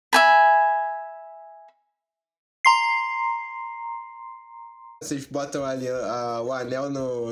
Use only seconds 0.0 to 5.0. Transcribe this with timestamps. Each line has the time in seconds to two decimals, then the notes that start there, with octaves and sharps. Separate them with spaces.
0.13 E5 G#5 B5
2.65 A#5 C6 C7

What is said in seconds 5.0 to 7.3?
Vocês botam ali a- o anel no,